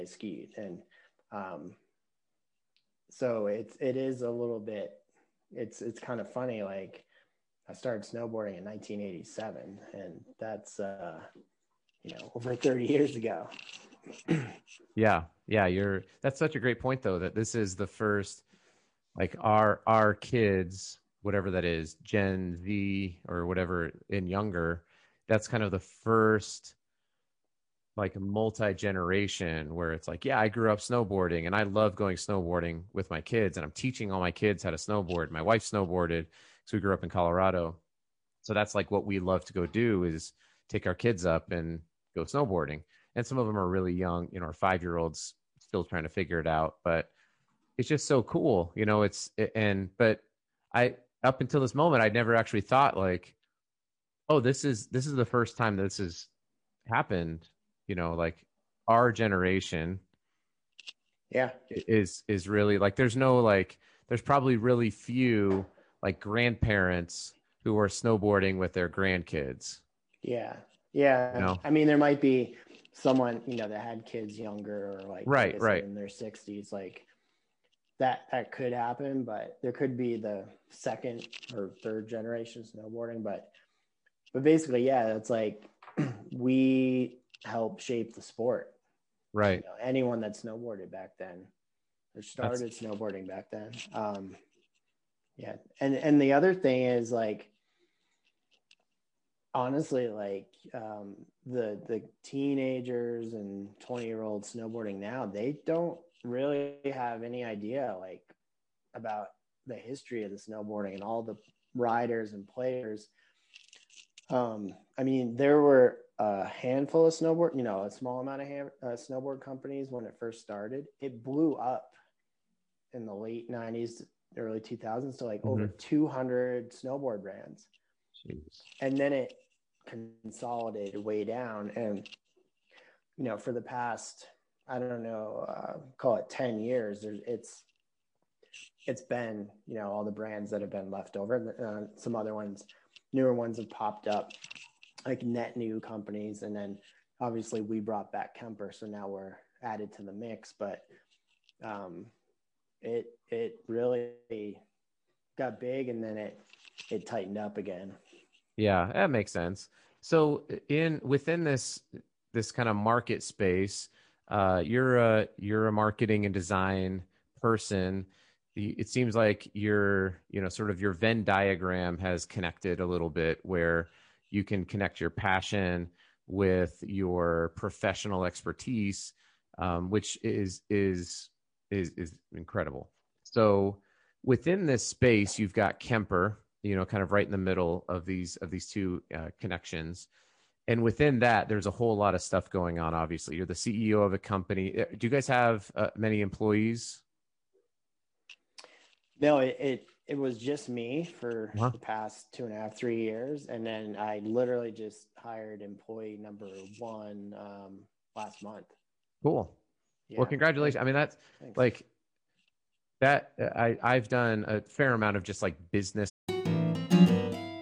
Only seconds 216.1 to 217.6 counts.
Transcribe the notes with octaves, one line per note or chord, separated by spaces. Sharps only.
F#4
A2 E3 A#3 D4 E5
C4
F3 F#3 C#4 D4 F4
G2 A#3 B3
E4 F5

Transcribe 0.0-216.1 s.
skied, and um, so it's it is a little bit. It's it's kind of funny. Like I started snowboarding in 1987, and that's uh, you know over 30 years ago. yeah, yeah, you're. That's such a great point, though. That this is the first, like our our kids, whatever that is, Gen Z or whatever in younger. That's kind of the first like multi generation where it's like, yeah, I grew up snowboarding and I love going snowboarding with my kids and I'm teaching all my kids how to snowboard. My wife snowboarded because we grew up in Colorado. So that's like what we love to go do is take our kids up and go snowboarding. And some of them are really young, you know, our five year olds still trying to figure it out, but it's just so cool, you know, it's, and, but I, up until this moment, I'd never actually thought like, oh, this is, this is the first time this has happened you know like our generation yeah is is really like there's no like there's probably really few like grandparents who are snowboarding with their grandkids yeah yeah you know? i mean there might be someone you know that had kids younger or like right right in their 60s like that that could happen but there could be the second or third generation snowboarding but but basically yeah it's like we help shape the sport. Right. You know, anyone that snowboarded back then or started That's... snowboarding back then. Um, yeah. And, and the other thing is like, honestly, like um, the, the teenagers and 20 year olds snowboarding now, they don't really have any idea like about the history of the snowboarding and all the riders and players. Um, I mean, there were a handful of snowboard, you know, a small amount of hand, uh, snowboard companies when it first started. It blew up in the late 90s, early 2000s to like mm-hmm. over 200 snowboard brands. Jeez. And then it consolidated way down. And, you know, for the past, I don't know, uh, call it 10 years, there's, it's, it's been, you know, all the brands that have been left over. Uh, some other ones, newer ones have popped up like net new companies. And then obviously we brought back Kemper. So now we're added to the mix, but um, it, it really got big and then it, it tightened up again. Yeah, that makes sense. So in within this this kind of market space, uh, you're a you're a marketing and design person. It seems like your you know sort of your Venn diagram has connected a little bit where you can connect your passion with your professional expertise, um, which is is is is incredible. So within this space, you've got Kemper, you know, kind of right in the middle of these of these two uh, connections. And within that, there's a whole lot of stuff going on. Obviously, you're the CEO of a company. Uh, do you guys have uh, many employees? No, it, it it was just me for Uh-huh. the past two and a half, three years, and then I literally just hired employee number one um, last month. Cool. Yeah. Well, congratulations. I mean, that's Thanks. like that. I I've done a fair amount of just like business